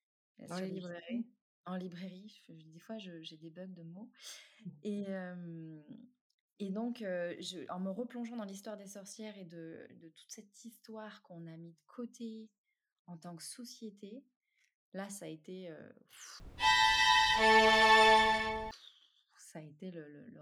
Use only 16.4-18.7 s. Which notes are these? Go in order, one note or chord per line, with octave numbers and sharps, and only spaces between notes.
A5 B5 G6 A#6
A3 A4 A5 C#6 A6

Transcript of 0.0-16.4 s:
dans les librairies En librairie. des fois, j'ai des bugs de mots. Et, et donc, je, en me replongeant dans l'histoire des sorcières et de, de toute cette histoire qu'on a mis de côté en tant que société, là, ça a été,